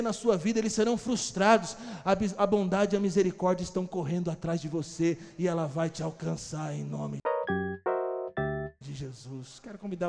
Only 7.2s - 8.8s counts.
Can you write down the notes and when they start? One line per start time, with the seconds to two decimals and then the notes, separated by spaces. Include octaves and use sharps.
7.25 A#4 B4 C#5 D#5 A#5
7.47 F#2 G4 G#6
7.86 F#4 A#4 C5 D#5 E5
8.37 D2 G4 E5 A6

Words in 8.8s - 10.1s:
de Jesus. Quero convidar